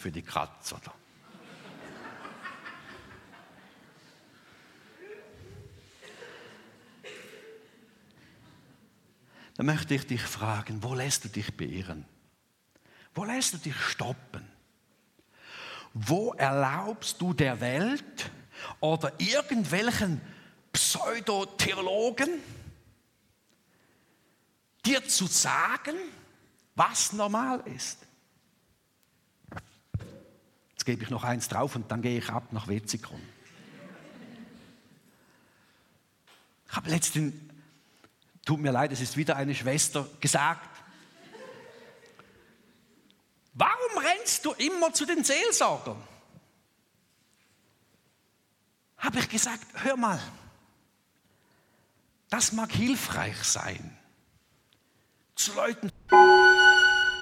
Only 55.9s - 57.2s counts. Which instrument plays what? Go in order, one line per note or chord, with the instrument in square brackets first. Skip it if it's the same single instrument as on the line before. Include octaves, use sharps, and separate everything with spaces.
[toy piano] F#4 G#5 [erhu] F#6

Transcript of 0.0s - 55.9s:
für die Katze, oder? dann möchte ich dich fragen, wo lässt du dich beirren? Wo lässt du dich stoppen? Wo erlaubst du der Welt oder irgendwelchen Pseudotheologen dir zu sagen, was normal ist? Jetzt gebe ich noch eins drauf und dann gehe ich ab nach Wetzikon. Ich habe letztens tut mir leid, es ist wieder eine Schwester, gesagt, warum rennst du immer zu den Seelsorgern? Habe ich gesagt, hör mal, das mag hilfreich sein, zu Leuten